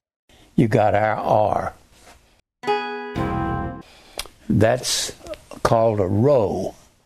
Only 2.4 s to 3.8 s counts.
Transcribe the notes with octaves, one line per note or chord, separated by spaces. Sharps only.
B3 G#4
E1 C2 A#3 C4 E4